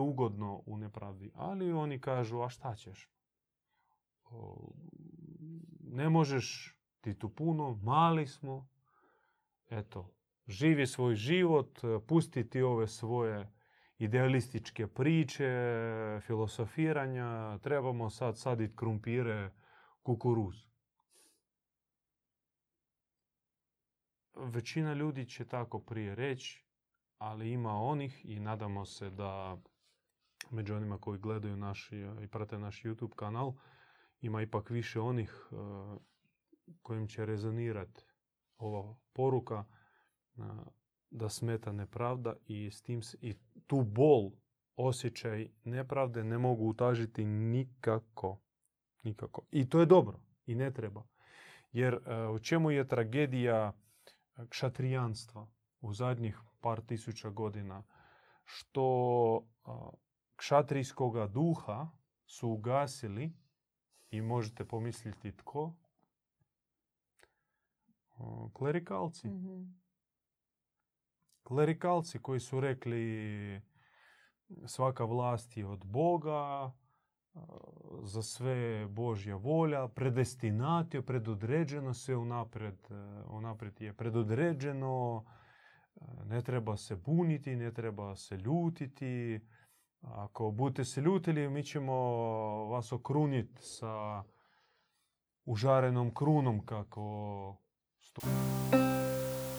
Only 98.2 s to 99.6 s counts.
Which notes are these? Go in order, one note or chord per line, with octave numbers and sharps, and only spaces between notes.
C2 C3 G3
C4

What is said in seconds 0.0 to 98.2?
ugodno u nepravdi, ali oni kažu, a šta ćeš? Ne možeš ti tu puno, mali smo, eto, živi svoj život, pusti ti ove svoje idealističke priče, filosofiranja, trebamo sad saditi krumpire kukuruz. Većina ljudi će tako prije reći, ali ima onih i nadamo se da među onima koji gledaju naš i prate naš YouTube kanal, ima ipak više onih e, kojim će rezonirati ova poruka e, da smeta nepravda i, s tim, i tu bol, osjećaj nepravde ne mogu utažiti nikako. Nikako. I to je dobro. I ne treba. Jer e, u čemu je tragedija kšatrijanstva u zadnjih par tisuća godina, što kšatrijskoga duha su ugasili i možete pomisliti tko? Klerikalci. Mhm. Klerikalci koji su rekli svaka vlast je od Boga, za sve Božja volja, predestinatio, predodređeno sve unaprijed, e, unaprijed je predodređeno, e, ne treba se buniti, ne treba se ljutiti. Ako budete se ljutili, mi ćemo vas okruniti sa užarenom krunom kako ste